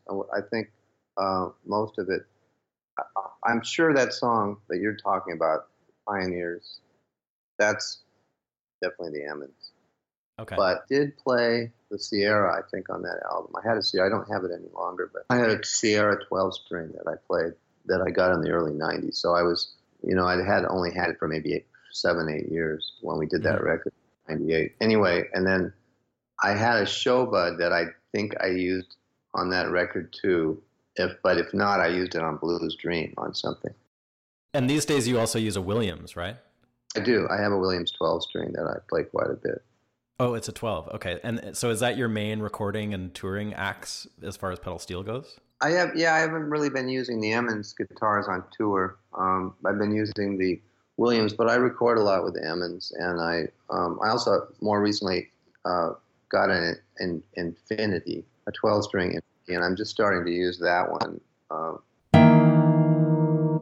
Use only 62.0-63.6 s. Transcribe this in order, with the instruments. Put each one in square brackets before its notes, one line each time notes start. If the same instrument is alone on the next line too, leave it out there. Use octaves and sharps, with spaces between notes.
[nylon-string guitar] D#3 E3 A#3 E5 G5